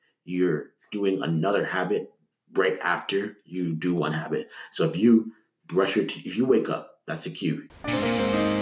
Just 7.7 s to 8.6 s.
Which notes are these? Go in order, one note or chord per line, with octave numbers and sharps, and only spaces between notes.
A#2 D4
G#2 C4
A#2 A#3
G#2 C4
D#4